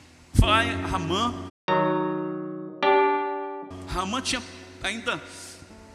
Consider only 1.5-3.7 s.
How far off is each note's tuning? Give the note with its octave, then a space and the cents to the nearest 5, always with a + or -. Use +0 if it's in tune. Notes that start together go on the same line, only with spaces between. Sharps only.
D#3 +0 F#3 +0 A#5 -20
D4 -20 G4 -5